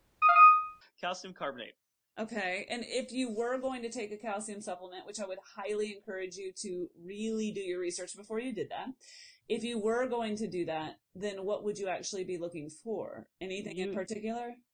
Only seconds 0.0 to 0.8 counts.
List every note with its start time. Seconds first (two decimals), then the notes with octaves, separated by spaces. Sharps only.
0.22 D#6
0.29 F5
0.36 D#6